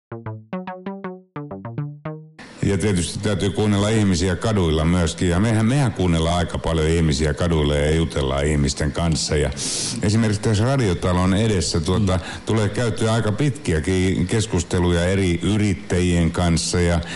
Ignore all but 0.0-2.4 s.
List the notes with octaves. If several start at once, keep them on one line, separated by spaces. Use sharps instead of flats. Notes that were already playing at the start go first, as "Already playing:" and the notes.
A#2
A2
F#3
F#3
G3
F#3
D3
G2
A#2
D3
D#3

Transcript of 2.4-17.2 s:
Ja tietysti täytyy kuunnella ihmisiä kaduilla myöskin. Ja mehän, mehän kuunnellaan aika paljon ihmisiä kaduilla ja jutellaan ihmisten kanssa. Ja esimerkiksi tässä radiotalon edessä tuota, tulee käyttöä aika pitkiäkin keskusteluja eri yrittäjien kanssa ja